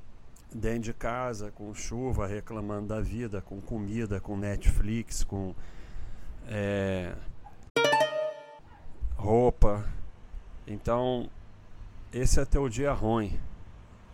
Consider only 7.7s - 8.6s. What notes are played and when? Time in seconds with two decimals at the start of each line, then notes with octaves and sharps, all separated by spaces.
7.76 A#4
7.84 D5
7.92 A5
8.00 D#5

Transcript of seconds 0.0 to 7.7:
dentro de casa, com chuva, reclamando da vida, com comida, com Netflix, com é,